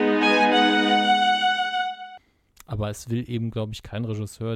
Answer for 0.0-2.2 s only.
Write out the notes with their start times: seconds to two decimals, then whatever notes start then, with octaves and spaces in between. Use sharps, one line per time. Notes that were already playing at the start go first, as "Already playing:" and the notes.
Already playing: G#3 B3 D#4
0.22 G#5
0.53 F#5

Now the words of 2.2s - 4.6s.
Aber es will eben, glaube ich, kein Regisseur,